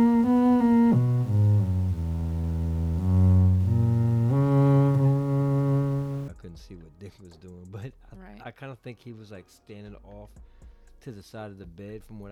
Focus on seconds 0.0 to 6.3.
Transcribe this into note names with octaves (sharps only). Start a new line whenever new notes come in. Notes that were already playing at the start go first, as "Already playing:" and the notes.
Already playing: A#3
B3
A#3
B2
G#2
F#2
E2
F#2
A#2
C#3
C#3